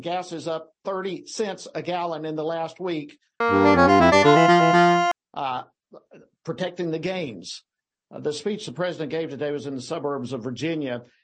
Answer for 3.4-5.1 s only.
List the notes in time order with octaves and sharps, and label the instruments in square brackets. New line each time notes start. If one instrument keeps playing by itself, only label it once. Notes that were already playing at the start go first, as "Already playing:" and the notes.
Already playing: [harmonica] A#3
[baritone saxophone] G2
[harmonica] D4
[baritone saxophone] F2 [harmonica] C#4
[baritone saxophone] G2 [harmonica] F4
[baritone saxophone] F2 [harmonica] E4
[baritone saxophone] G2 [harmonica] D4
[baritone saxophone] D3 [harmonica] F4
[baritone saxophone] E3
F3
E3
F3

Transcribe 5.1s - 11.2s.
uh, protecting the gains. Uh, the speech the president gave today was in the suburbs of Virginia.